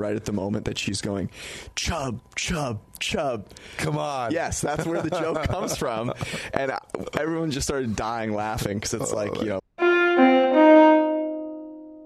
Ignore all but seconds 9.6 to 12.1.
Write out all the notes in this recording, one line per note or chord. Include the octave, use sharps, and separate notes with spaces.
F4
C4
D#4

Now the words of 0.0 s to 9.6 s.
right at the moment that she's going, Chub, Chub, Chub. Come on. Yes, that's where the joke comes from. And everyone just started dying laughing because it's Oh, like, you know,